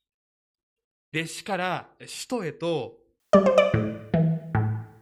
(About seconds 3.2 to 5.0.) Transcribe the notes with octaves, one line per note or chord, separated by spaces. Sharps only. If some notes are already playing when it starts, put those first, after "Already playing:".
G3 D5
C5
D5
A2
E3
A2